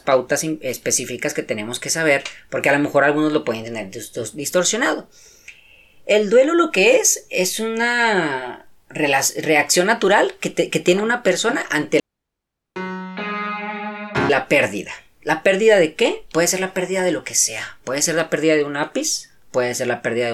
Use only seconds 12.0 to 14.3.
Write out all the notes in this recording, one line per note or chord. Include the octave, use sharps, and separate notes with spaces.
F#3
G#3
B1 F2 C#3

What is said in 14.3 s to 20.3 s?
la pérdida. ¿La pérdida de qué? Puede ser la pérdida de lo que sea. Puede ser la pérdida de un lápiz, puede ser la pérdida de